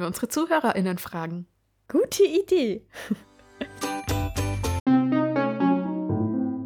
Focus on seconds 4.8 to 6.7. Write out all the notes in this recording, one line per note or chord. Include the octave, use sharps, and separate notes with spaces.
C3 C4
C3 D#4
A3 C#4
F#3 C#4
D#4
A2
C4